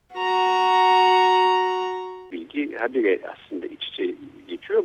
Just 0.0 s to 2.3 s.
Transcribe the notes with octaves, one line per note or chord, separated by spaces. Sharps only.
F#4 A#5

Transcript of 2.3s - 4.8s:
bilgi habire aslında iç içe geçiyor.